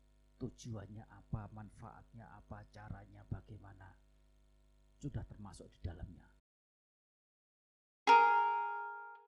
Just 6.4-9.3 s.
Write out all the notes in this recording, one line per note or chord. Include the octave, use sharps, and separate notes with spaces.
G#4 A#4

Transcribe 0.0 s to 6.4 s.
Tujuannya apa, manfaatnya apa, caranya bagaimana sudah termasuk di dalamnya.